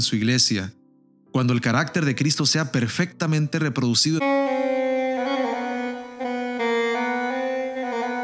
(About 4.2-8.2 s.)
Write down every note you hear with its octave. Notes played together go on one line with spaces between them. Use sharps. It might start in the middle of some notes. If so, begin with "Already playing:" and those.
Already playing: C#4
C4
B3
C#4
C4
A#3
B3
C4
B3
A#3
B3
C4
C4
B3
A#3
B3